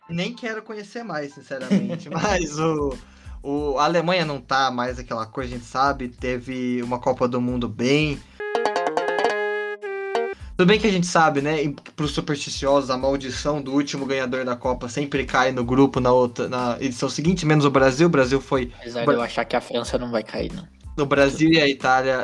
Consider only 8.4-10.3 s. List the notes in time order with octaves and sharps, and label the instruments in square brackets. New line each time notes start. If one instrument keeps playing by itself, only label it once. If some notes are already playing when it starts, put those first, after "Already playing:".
Already playing: [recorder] G#4
[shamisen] A#3
G#3
F3
D#3
[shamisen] F3 [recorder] A#4
[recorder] G#4
[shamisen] F3
G3
A#3
G#3
[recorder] G#4
G4
[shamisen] A#3